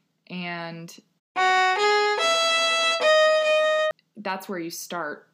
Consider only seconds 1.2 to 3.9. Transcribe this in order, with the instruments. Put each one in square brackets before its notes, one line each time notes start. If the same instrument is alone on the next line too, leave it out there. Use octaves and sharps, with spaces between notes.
[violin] F#4
G#4
E5
D#5
D#5